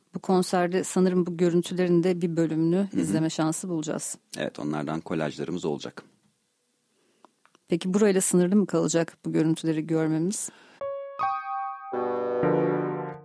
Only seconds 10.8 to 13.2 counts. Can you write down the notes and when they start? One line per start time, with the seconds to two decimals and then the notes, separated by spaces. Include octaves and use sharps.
10.81 C#5
11.19 G5 C#6 D#6
11.93 G2 B2
12.43 D3 F3 A#4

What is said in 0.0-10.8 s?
Bu konserde sanırım bu görüntülerin de bir bölümünü izleme şansı bulacağız. Evet onlardan kolajlarımız olacak. Peki burayla sınırlı mı kalacak bu görüntüleri görmemiz?